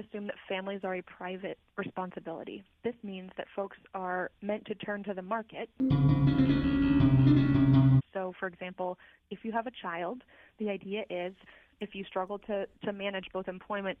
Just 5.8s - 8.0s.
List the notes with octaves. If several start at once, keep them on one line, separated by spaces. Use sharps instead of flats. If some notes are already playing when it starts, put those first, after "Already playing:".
Already playing: C4
C#3
C#3
D2 C#4
C4
D2
C#4
D2
D2
C3
D2
D4
D2 C#4
C3
C3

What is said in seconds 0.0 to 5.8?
assume that families are a private responsibility. This means that folks are meant to turn to the market.